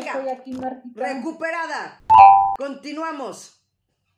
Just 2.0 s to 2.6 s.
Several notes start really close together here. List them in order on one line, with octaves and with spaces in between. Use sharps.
A5 B5 G5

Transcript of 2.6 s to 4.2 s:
Continuamos.